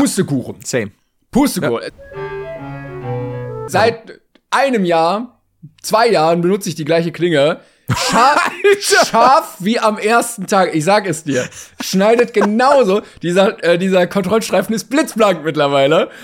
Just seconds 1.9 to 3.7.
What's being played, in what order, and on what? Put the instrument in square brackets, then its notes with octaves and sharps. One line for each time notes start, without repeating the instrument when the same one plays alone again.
[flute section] C#5
[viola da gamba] D3 [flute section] G4
[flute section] G4
E5
[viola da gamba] C#3 [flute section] C#4
[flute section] C#5
F#4
[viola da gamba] B2 [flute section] G5
[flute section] C#4
C#5
A4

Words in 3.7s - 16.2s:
Seit einem Jahr, zwei Jahren benutze ich die gleiche Klinge. Scharf, scharf wie am ersten Tag. Ich sag es dir. Schneidet genauso. Dieser, äh, dieser Kontrollstreifen ist blitzblank mittlerweile.